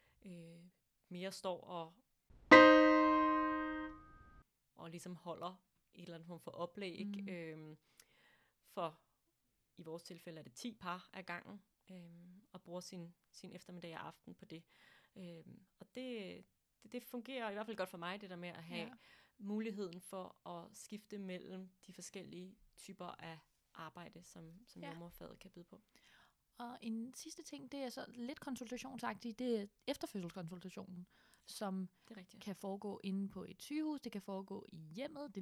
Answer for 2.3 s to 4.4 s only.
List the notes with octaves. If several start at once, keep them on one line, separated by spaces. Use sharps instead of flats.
D#4 C5 B6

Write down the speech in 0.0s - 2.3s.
øh, mere står og,